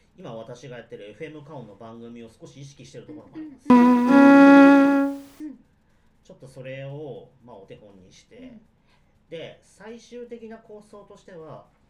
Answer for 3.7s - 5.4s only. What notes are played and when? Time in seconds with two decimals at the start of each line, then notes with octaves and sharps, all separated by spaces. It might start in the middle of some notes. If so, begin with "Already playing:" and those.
Already playing: B3
4.10 C#4